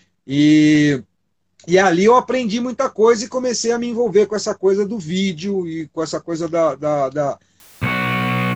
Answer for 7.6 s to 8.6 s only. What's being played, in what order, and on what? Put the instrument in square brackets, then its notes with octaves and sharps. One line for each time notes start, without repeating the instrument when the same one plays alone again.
[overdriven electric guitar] B1 F#4